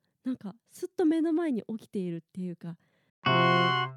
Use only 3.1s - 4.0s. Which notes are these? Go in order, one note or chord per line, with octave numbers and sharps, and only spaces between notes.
C3 F3 F#4 C6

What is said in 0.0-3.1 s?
なんかすっと目の前に起きているっていうか